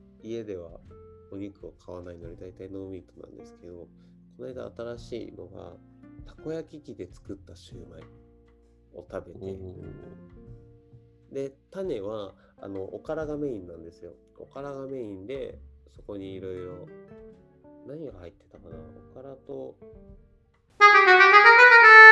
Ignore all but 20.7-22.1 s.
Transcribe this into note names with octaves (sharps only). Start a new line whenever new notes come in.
G#4
G4
F#4
G4
G#4
A#4
B4
A#4
A4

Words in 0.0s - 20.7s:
家ではお肉を買わないので大体ノーミートなんですけど、この間新しいのが、たこ焼き器で作ったシューマイを食べて、で種はあのおからがメインなんですよ。おからがメインでそこにいろいろ何が入ってたかな？おからと